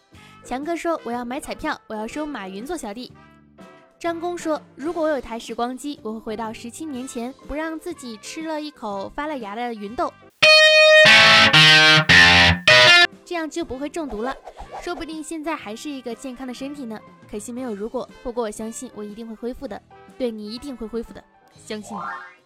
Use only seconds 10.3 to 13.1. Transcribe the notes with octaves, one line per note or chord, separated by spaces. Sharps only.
D#5
A3 C#4
D#3
F2
B4 D#5
F4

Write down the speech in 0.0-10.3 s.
强哥说，我要买彩票，我要收马云做小弟。张工说：“如果我有台时光机，我会回到十七年前，不让自己吃了一口发了芽的芸豆，